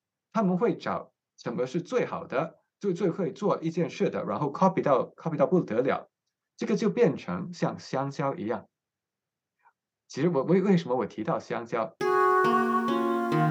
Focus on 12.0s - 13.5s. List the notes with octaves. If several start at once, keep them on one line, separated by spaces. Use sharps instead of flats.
F#4 G#4
A#3
C#4 F4
D#3